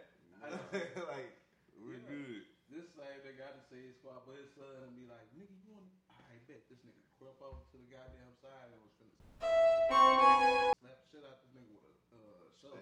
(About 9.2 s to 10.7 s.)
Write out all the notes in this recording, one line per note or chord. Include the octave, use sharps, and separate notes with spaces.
E5
C4 C#6
B4 G#5